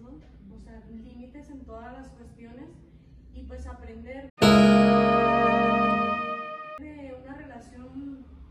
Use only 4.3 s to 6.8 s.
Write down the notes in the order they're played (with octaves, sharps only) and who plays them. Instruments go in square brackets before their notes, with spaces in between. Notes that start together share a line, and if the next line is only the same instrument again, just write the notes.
[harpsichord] C#2 E4 A#4 [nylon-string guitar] G#3 [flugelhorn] A#3 [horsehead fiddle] D#5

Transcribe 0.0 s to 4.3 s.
¿no? O sea, límites en todas las cuestiones y pues aprender